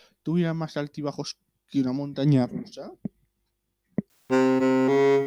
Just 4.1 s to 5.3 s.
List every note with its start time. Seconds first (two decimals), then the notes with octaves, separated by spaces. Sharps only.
4.31 C3
4.60 C3
4.88 C#3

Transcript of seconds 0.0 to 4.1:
tuviera más altibajos que una montaña rusa?